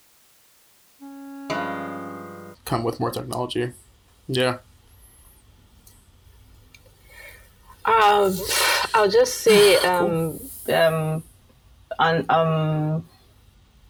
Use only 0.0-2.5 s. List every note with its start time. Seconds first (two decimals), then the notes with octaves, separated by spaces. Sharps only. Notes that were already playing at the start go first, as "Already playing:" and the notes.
1.01 C#4
1.50 G2 F3 G#3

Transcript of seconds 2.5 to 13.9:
come with more technology. Yeah. Um, I'll just say, um, um, on, um,